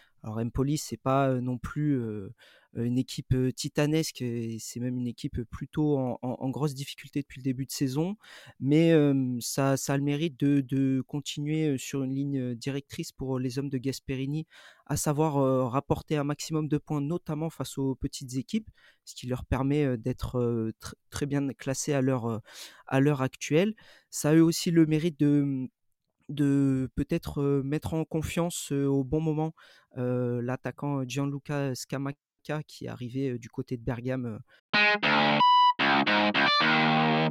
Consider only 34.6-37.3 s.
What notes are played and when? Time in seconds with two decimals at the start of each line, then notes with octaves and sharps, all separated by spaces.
34.74 G#3
35.03 D2
35.40 B5
35.80 C#2
36.07 G#2
36.35 C#2
36.46 D5
36.60 D#2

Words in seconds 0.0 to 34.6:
alors Empoli, c'est pas euh, non plus euh, une équipe euh, titanesque, c'est même une équipe plutôt en, grosse difficulté depuis le début de saison, mais ça, ça a le mérite de, de, continuer sur une ligne directrice pour les hommes de Gasperini, à savoir rapporter un maximum de points, notamment face aux petites équipes, ce qui leur permet d'être très bien classés à l'heure à l'heure actuelle. Ça a eu aussi le mérite de de peut-être euh, mettre en confiance euh, au bon moment euh, l'attaquant Gianluca Scamacca qui est arrivé du côté de Bergame